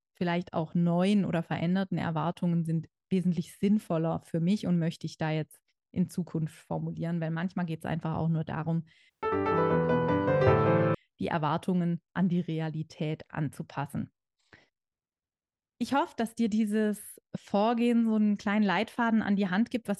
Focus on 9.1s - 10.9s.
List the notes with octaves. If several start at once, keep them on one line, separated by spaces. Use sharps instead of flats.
A4
G2 G4
A4
E3
B4
E2 B4
B2 B4
G2 B4
D3 C5
G4
A2 A4
E3 C5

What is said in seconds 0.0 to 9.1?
vielleicht auch neuen oder veränderten Erwartungen sind wesentlich sinnvoller für mich und möchte ich da jetzt in Zukunft formulieren? Weil manchmal geht es einfach auch nur darum,